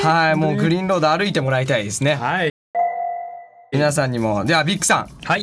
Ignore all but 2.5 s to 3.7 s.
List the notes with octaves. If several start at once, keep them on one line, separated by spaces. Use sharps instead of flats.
F5 F#5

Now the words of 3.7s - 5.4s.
皆さんにも。ではビッグさん、はい。